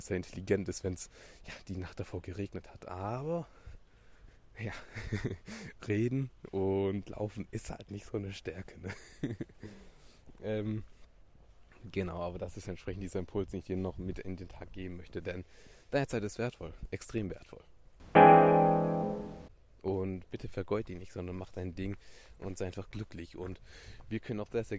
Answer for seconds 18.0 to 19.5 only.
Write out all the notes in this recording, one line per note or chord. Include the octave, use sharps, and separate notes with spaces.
E3 G#3 C4 D4 G5 G#5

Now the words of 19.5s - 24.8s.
Und bitte vergeud ihn nicht, sondern mach dein Ding und sei einfach glücklich. Und wir können auch sehr, sehr